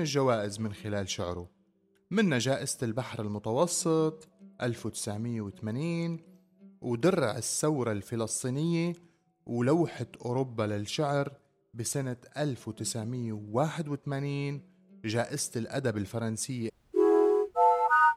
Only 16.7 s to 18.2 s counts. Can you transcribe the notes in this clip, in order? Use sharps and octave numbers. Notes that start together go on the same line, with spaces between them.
E4 F#4 G#4
B4 F5 A5 E6
A#5 D#6 F#6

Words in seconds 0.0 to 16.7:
الجوائز من خلال شعره. منها جائزة البحر المتوسط 1980 ودرع الثورة الفلسطينية ولوحة أوروبا للشعر بسنة 1981 جائزة الأدب الفرنسية